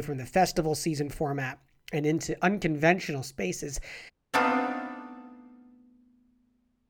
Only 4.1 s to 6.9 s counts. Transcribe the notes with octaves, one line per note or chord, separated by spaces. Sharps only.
A3 B3 C4 D4 D#4 F4